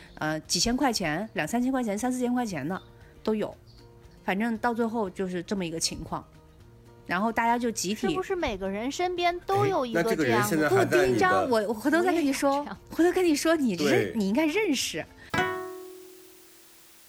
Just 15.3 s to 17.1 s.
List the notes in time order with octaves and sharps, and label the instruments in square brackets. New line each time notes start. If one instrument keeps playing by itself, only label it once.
[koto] E4 F#4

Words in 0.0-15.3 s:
呃几千块钱、两三千块钱、三四千块钱的都有，反正到最后就是这么一个情况，然后大家就集体，是不是每个人身边都有一个这样？不，丁章，我我回头再跟你说，回头跟你说，你认你应该认识。